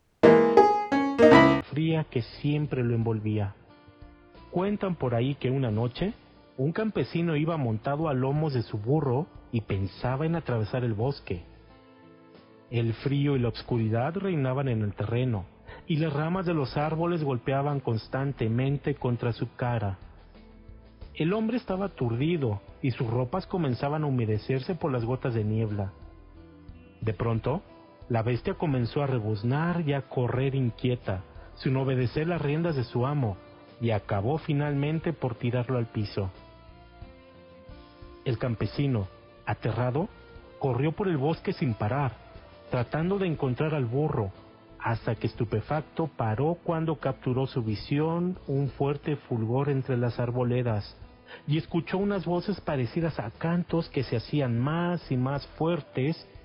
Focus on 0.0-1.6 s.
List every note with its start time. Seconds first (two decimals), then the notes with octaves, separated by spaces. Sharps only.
0.23 E3 G#3 A#3
0.57 G#4
0.92 C#4
1.19 A#3 D#4
1.31 C#2 E4 B5